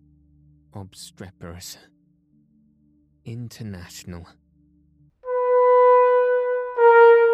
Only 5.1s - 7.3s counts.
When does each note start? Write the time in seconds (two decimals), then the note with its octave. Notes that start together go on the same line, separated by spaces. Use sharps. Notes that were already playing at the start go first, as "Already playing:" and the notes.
5.26 B4
6.78 A#4